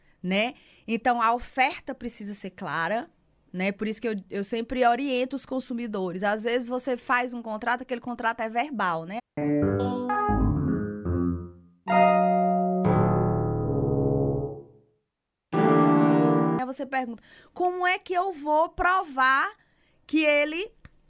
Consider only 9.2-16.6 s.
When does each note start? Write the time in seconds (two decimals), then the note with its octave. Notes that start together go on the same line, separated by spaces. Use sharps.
9.37 D3
9.62 G2
9.80 B3
10.09 G#4
10.29 G#1
10.41 D2
10.56 F2
10.68 G#2
11.05 F2
11.88 F#3 D#5 F5 A#5
12.84 D#1
13.60 C#2
15.53 D3 E3 G3 A3 A#3 G4
16.09 A#4